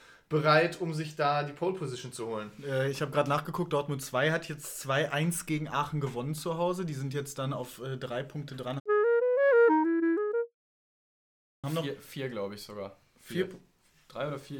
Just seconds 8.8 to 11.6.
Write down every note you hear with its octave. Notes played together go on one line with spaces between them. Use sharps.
G#4
A#4
B4
C#5
A#4
D#4
E4
E4
G#4
A#4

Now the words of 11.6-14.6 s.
Haben noch Vier, vier glaube ich sogar. vier. Drei oder vier?